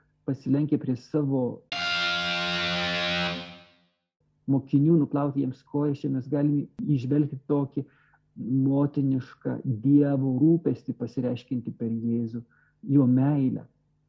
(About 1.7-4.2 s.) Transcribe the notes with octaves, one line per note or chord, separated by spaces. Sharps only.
F2 F5